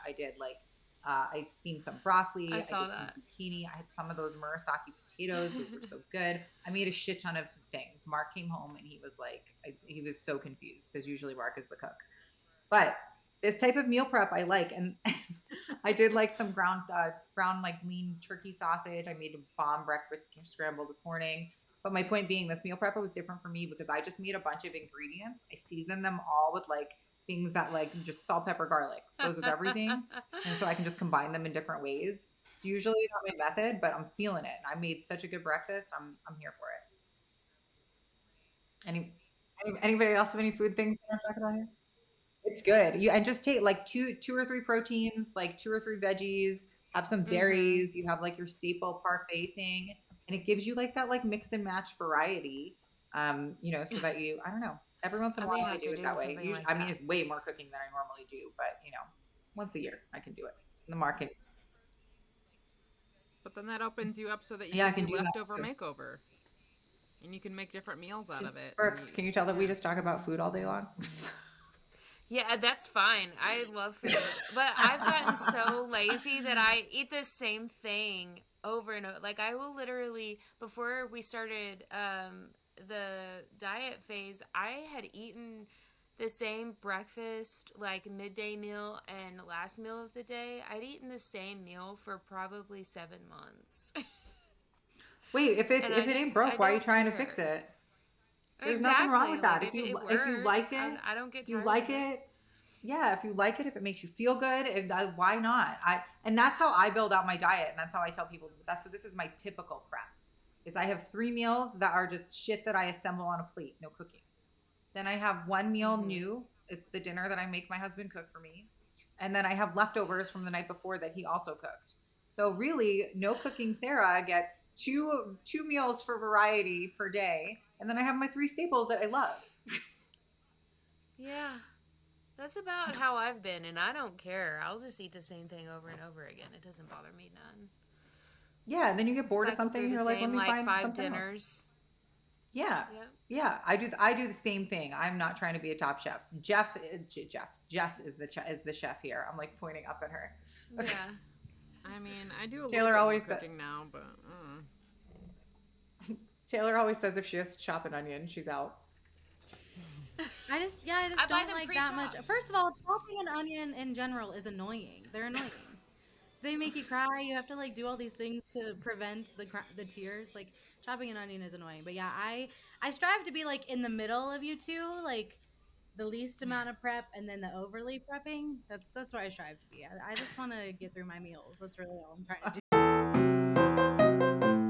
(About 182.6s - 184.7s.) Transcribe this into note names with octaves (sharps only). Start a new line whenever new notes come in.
E2 A4
C3 F#3
E2 C5
C5
C3 F#3 D#5
C5
A2 C5